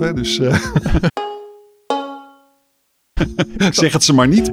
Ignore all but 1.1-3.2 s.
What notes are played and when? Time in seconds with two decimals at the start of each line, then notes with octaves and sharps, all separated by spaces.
1.17 G#4
1.90 C#4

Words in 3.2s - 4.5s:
zeg het ze maar niet.